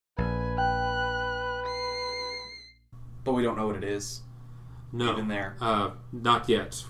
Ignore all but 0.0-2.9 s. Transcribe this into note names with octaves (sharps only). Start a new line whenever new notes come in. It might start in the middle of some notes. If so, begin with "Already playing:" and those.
A#1 B4 G#5
G5 F#6
C7